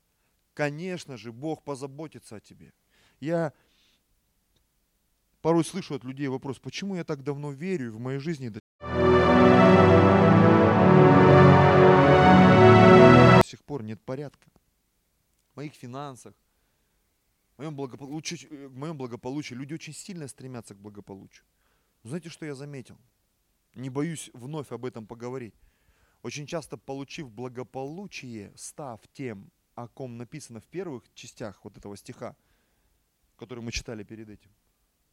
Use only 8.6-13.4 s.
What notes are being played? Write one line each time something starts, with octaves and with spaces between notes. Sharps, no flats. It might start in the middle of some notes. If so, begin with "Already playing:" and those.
E2 B2 F#3 D5
G2 F#3 E5
G2 E3
A2 E3
F#2 D3 F#3
F#2 C#3 F#3 D5
F#2 C#3 F#3
E2 D3 F#3 F#5
A2 F#3 E5
E2 B2 F#3 E5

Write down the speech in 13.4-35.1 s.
сих пор нет порядка. В моих финансах, в моем, благополучии, в моем благополучии люди очень сильно стремятся к благополучию. знаете, что я заметил? Не боюсь вновь об этом поговорить. Очень часто, получив благополучие, став тем, о ком написано в первых частях вот этого стиха, который мы читали перед этим,